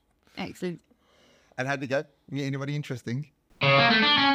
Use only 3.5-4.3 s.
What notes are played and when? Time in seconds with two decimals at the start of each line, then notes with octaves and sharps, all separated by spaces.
3.63 C#3
3.79 A#3
3.91 A3
4.03 D4
4.18 C#4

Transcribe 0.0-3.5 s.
Excellent. And how'd it go? Meet anybody interesting?